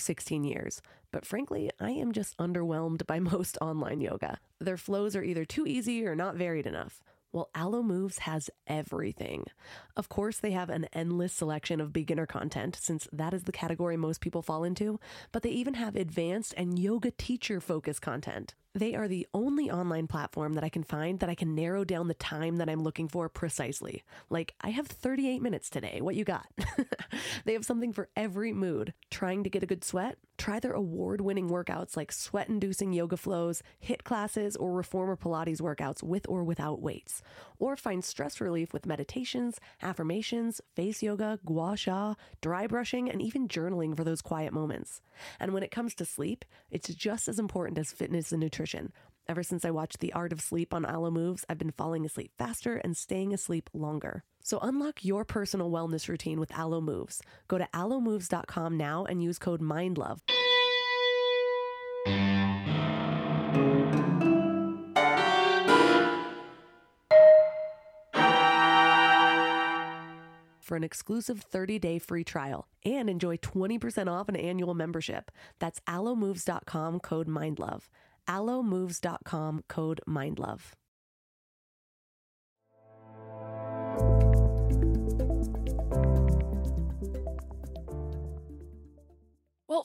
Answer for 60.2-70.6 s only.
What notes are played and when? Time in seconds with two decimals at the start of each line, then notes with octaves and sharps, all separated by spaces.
60.30 B4
62.06 G2
62.66 D#3 A3
63.55 C#3
63.93 F2 D3
64.21 G2 E4
64.96 D3 D5 F5 F#5
65.17 F#3 G4
65.68 E3 D4 F4 A#4 B5
67.11 D#5
68.15 E3 G5 A#5